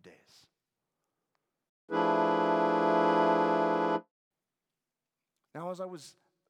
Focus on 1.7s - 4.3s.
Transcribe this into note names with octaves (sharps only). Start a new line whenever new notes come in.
F3 A3 D4 E4 G#4 B4